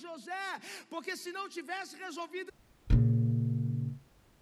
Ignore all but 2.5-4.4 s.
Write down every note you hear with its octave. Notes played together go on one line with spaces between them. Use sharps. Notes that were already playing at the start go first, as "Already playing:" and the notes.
A#2 C#3